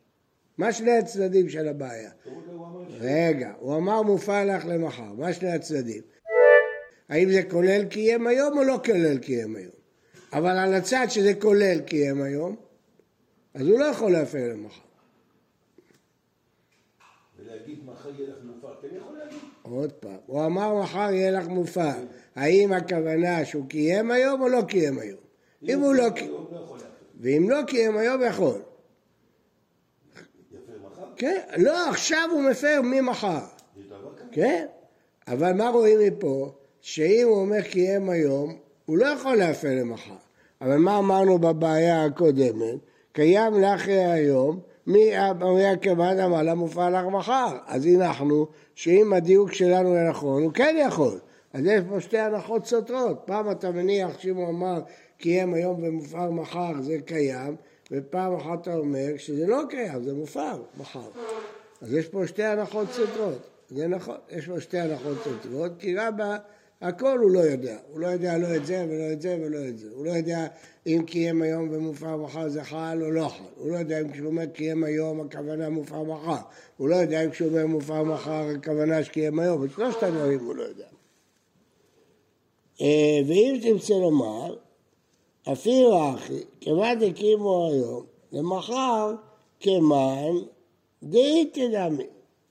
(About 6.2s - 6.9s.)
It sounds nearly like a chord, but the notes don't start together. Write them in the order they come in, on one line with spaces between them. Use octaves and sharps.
E5 A4 B4 D5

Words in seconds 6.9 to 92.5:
האם זה כולל קיים היום או לא כולל קיים היום? אבל על הצד שזה כולל קיים היום, אז הוא לא יכול להפר למחר. ולהגיד מחר יהיה לך מופע, כן יכול להגיד? עוד פעם, הוא אמר מחר יהיה לך מופע, האם הכוונה שהוא קיים היום או לא קיים היום? אם הוא לא קיים, לא ואם לא קיים היום יכול. כן, לא, עכשיו הוא מפר ממחר. כן, אבל מה רואים מפה? שאם הוא אומר קיים היום, הוא לא יכול להפר למחר. אבל מה אמרנו בבעיה הקודמת? קיים לאחרי היום, מי אמריה כמעט אמר לה מופע לך מחר. אז הנחנו שאם הדיוק שלנו נכון, הוא כן יכול. אז יש פה שתי הנחות סותרות. פעם אתה מניח שאם הוא אמר קיים היום ומופר מחר זה קיים, ופעם אחת אתה אומר שזה לא קיים, זה מופר מחר. אז יש פה שתי הנחות סותרות, זה נכון, יש פה שתי הנחות סותרות, כי רבא, הכל הוא לא יודע, הוא לא יודע לא את זה ולא את זה ולא את זה, הוא לא יודע אם קיים היום ומופר מחר זה חל או לא חל, הוא לא יודע אם כשהוא אומר קיים היום הכוונה מופר מחר, הוא לא יודע אם כשהוא אומר מופר מחר הכוונה שקיים היום, את שלושת הדברים הוא לא יודע. אה, ואם תרצה לומר, אפילו אחי, כמעט הקימו היום, למחר כמן דאיתי דמי.